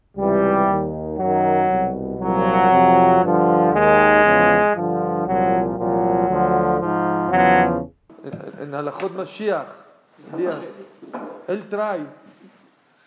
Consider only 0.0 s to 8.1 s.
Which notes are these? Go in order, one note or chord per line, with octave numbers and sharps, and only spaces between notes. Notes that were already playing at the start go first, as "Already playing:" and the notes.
C#2 C3 E3 G3
D#2 D#3
F#2 D#3 F#3
C2 B2
C2 A#2 F3 F#3
F2 C3 F3
G2 D3 F3
D#2 D#3 G#3
E2 C#3 F3
G2 D3 F3
C2 A#2 F3 F#3
C2 A#2 F3 F#3
D2 D3 F3
G#2 F3
E2 C#3 F3 F#3